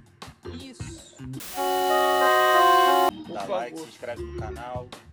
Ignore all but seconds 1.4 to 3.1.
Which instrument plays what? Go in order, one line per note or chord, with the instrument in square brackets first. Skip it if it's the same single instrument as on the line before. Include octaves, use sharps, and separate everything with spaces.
[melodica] C#4 [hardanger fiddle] F#4
[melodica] D#5
C5
F4
C#4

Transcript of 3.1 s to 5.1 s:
Dá like, se inscreve no canal,